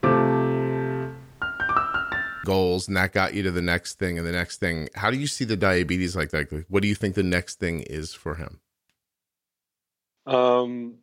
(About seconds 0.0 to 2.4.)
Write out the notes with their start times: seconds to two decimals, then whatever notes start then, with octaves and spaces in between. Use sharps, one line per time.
0.03 C3 F3 A3 D6
1.42 F6
1.60 G6
1.69 D6
1.77 E6
1.94 F6
2.12 A6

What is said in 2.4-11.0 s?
goals, and that got you to the next thing and the next thing. How do you see the diabetes like that? Like, what do you think the next thing is for him? Um,